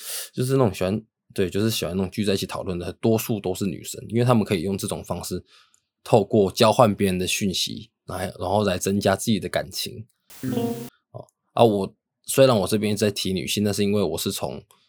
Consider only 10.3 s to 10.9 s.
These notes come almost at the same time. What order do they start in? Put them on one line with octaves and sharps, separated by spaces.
C3 A2 B3 A#3